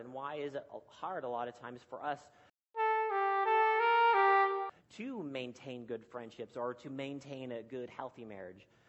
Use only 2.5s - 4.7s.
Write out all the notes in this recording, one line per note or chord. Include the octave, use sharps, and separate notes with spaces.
A4
G4
A4
A#4
G4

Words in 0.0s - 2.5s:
And why is it hard a lot of times for us